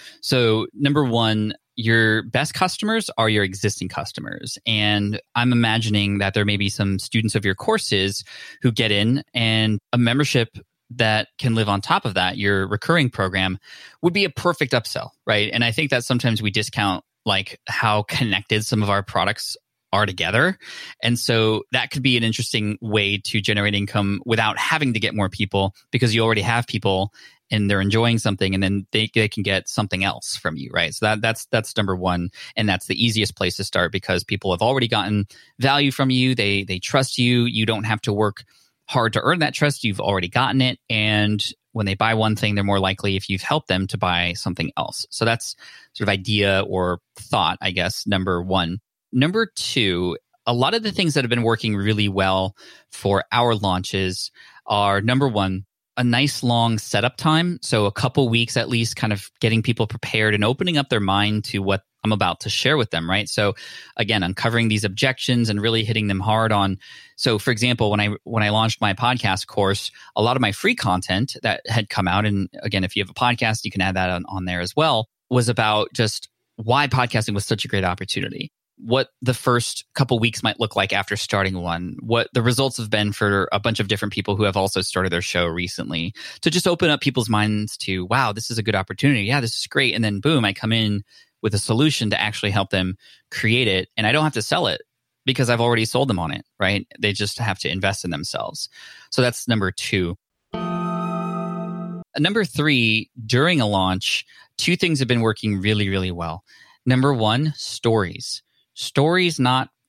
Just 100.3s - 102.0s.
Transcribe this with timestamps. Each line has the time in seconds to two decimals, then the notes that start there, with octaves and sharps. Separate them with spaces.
100.54 E3 F3 A3 G4 E5 D#6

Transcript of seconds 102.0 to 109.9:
Number three, during a launch, two things have been working really, really well. Number one, stories. Stories not